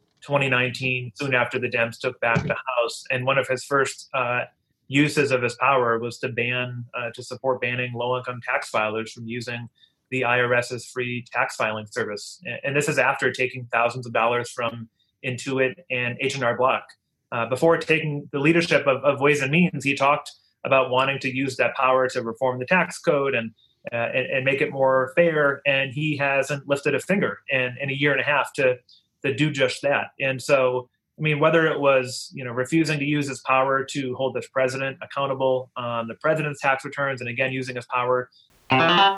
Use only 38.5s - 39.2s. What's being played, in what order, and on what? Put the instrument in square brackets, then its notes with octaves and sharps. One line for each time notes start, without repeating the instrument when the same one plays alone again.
[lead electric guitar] C3
E3
F3
G3